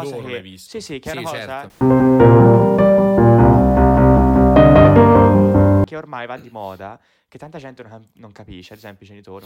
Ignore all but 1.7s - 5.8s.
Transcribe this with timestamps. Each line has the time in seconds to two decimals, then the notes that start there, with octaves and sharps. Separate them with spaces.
1.81 C3
1.90 C5
2.00 C3
2.20 A#2 A#4
2.39 G3
2.59 G3
2.78 G3 D5
2.98 G3
3.18 A#2
3.38 C2
3.57 C2
3.77 C2
3.97 C2
4.17 C2
4.35 C2
4.56 D3 D#5
4.76 G2 D#5
4.85 D5
4.96 A#3
5.14 G2 C5
5.34 G3
5.54 G2